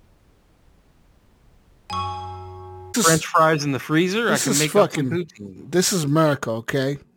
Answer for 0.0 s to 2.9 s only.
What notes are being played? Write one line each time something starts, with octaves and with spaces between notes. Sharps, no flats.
F#2 G#5 C#6 E6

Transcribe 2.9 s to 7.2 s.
some is French fries in the freezer. I can is make up some fucking- poutine. this is America, okay?